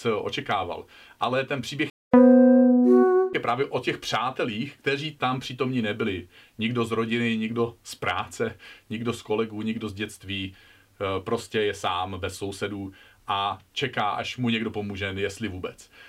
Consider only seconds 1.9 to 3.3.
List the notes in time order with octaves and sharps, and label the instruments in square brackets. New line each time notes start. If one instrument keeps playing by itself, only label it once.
[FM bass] B3 [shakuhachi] C5
[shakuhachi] F#4